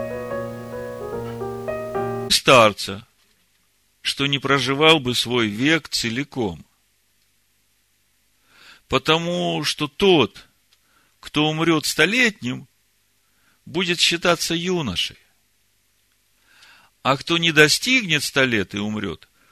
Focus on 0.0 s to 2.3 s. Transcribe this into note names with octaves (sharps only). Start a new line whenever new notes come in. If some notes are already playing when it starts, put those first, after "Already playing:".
Already playing: A#2 C#5 D#5
B4
A#2 C#5
B4
G#4
A#2 A#4
G4
D#5
A#2 G4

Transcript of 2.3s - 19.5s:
старца, что не проживал бы свой век целиком. Потому что тот, кто умрет столетним, будет считаться юношей. А кто не достигнет ста лет и умрет,